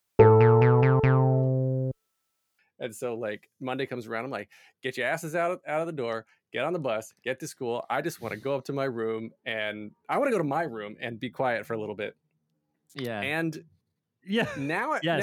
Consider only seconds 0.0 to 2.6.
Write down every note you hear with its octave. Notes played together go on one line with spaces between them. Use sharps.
A2 A4
A#2
B2
C3
C3